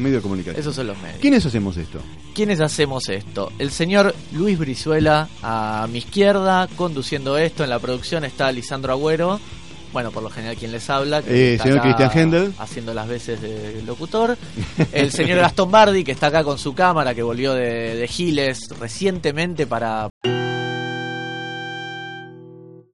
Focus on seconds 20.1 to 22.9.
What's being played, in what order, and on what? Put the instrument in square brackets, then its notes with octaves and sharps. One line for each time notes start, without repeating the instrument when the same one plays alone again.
[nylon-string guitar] B2 E3 [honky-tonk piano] F#4 F7 [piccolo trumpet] G5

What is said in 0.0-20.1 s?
medios de comunicación. Esos son los medios. ¿Quiénes hacemos esto? ¿Quiénes hacemos esto? El señor Luis Brizuela a mi izquierda, conduciendo esto. En la producción está Lisandro Agüero. Bueno, por lo general, quien les habla. que Eh, está señor Cristian Hendel. Haciendo las veces de locutor. El señor Gastón Bardi, que está acá con su cámara, que volvió de, de Giles recientemente para,